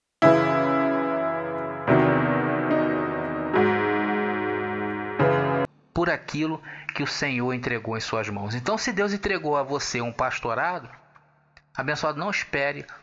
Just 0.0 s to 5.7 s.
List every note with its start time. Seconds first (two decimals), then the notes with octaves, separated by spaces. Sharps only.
0.22 F#2 C#3 E3 E4
1.87 E2 C3 D#3 F#3
2.71 D#4
3.53 G#2 F#3
5.19 F#2 C#3 E3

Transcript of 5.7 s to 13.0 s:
por aquilo que o Senhor entregou em suas mãos. Então, se Deus entregou a você um pastorado, abençoado, não espere